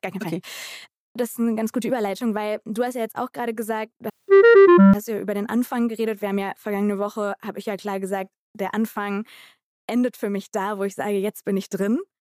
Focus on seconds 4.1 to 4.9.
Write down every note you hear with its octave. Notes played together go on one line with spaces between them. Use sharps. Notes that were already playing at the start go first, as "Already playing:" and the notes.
G4
A#4
G4
F4
G3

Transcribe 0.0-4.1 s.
gar keinen Fall. okay. Das ist eine ganz gute Überleitung, weil du hast ja jetzt auch gerade gesagt, du